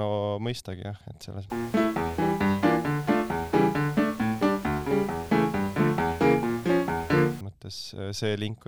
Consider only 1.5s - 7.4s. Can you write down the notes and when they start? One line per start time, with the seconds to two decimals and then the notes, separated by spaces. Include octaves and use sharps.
1.52 A#2
1.74 A3 E4
1.96 E2
2.18 E3 G3
2.40 G2
2.63 E3 A#3 D4 F4
2.85 D3
3.07 A3 D4 F4
3.30 E2
3.53 C#3 E3 G3
3.75 D3
3.97 A3 D4
4.20 A2
4.41 G3 D4
4.65 D2
4.86 C#3 G3
5.09 E2
5.31 C#3 E3 A3
5.54 G2
5.76 D3 F3 A3
5.98 E2
6.21 C#3 E3 A#3
6.43 A#2
6.66 F3 C#4
6.88 E2
7.10 D3 F3 A#3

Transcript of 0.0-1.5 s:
no mõistagi jah, et selles